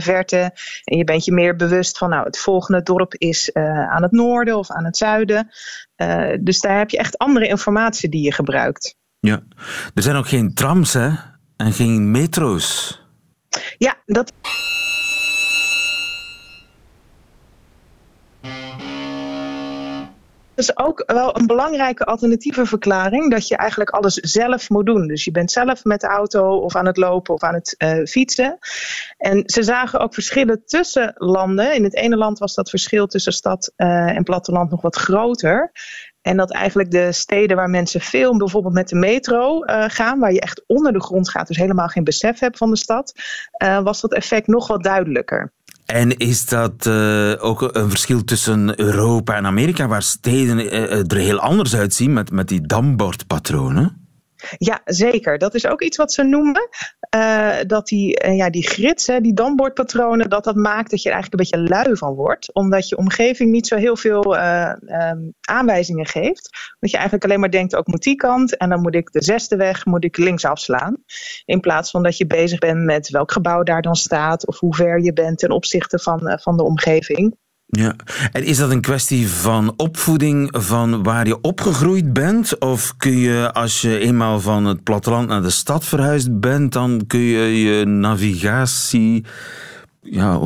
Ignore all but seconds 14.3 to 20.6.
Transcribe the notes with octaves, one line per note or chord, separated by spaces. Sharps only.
E6 F6
C3
G#3 C#4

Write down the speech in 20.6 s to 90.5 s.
is ook wel een belangrijke alternatieve verklaring. Dat je eigenlijk alles zelf moet doen. Dus je bent zelf met de auto of aan het lopen of aan het eh, fietsen. En ze zagen ook verschillen tussen landen. In het ene land was dat verschil tussen stad eh, en platteland nog wat groter. En dat eigenlijk de steden waar mensen veel bijvoorbeeld met de metro eh, gaan, waar je echt onder de grond gaat, dus helemaal geen besef hebt van de stad, was dat effect nog wat duidelijker. En is dat eh, ook een verschil tussen Europa en Amerika, waar steden eh, er heel anders uitzien met, met die dambordpatronen? Ja, zeker. Dat is ook iets wat ze noemen. Eh, dat die, eh, ja, die grids, hè, die dambordpatronen, dat dat maakt dat je er eigenlijk een beetje lui van wordt. Omdat je omgeving niet zo heel veel eh, ehm, aanwijzingen geeft. Dat je eigenlijk alleen maar denkt, ook moet die kant. En dan moet ik de zesde weg, moet ik links afslaan. In plaats van dat je bezig bent met welk gebouw daar dan staat. Of hoe ver je bent ten opzichte van, van de omgeving. Ja. En is dat een kwestie van opvoeding, van waar je opgegroeid bent? Of kun je, als je eenmaal van het platteland naar de stad verhuisd bent, dan kun je je navigatie ja,